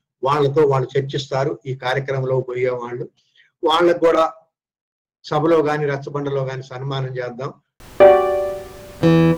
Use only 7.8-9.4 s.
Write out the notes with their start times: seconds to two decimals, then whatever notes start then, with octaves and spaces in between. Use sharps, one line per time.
8.00 F#4 G4 D5
9.01 E2 E3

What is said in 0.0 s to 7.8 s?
వాళ్ళతో వాళ్ళు చర్చిస్తారు. ఈ కార్యక్రమంలో పోయే వాళ్ళు. వాళ్ళకు కూడా సభలో కానీ రచ్చబండలో కానీ సన్మానం చేద్దాం.